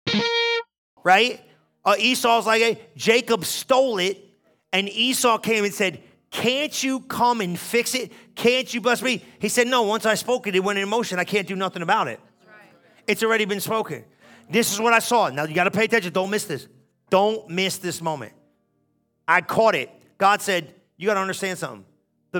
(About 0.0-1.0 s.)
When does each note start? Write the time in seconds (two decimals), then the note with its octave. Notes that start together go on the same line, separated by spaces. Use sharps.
0.08 A#4
0.14 G#3
0.19 A#4